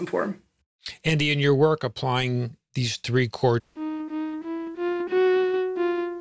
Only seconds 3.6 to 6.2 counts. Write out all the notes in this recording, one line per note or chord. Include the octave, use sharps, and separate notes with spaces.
D#4
D#4
E4
F4
F#4
F4